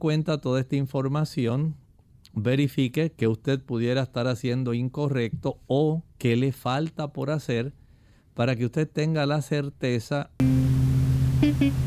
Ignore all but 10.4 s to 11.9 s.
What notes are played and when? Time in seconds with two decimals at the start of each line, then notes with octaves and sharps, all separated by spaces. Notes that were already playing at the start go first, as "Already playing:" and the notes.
Already playing: E1 D2 C3 C4
11.43 D4
11.61 C#4